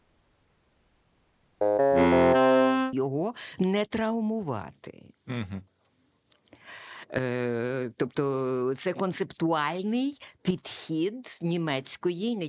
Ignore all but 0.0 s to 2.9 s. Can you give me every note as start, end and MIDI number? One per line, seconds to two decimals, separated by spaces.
1.61 1.79 44
1.79 2.04 49
1.93 2.32 41
2.12 2.74 48
2.34 2.86 60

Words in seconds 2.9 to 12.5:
його не травмувати. Угу. Е, тобто це концептуальний підхід німецької, не